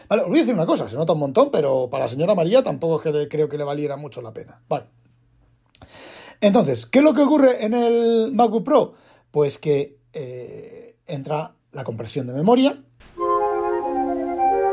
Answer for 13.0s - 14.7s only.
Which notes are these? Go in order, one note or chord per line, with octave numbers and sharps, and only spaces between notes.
F4 G#4 C5 C6
C6
G#5
G5
G#5
A#5
C#4 F4 C5 G#5
G5
F5
E5
F5
G5
G4 A#4 C#5